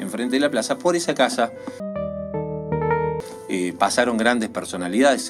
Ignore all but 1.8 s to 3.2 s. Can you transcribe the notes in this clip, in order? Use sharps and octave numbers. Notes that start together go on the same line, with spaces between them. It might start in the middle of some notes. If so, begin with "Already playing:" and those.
Already playing: G3 D#5
D#2 D5
D#3 A4
D#2 A#4
A4
A#4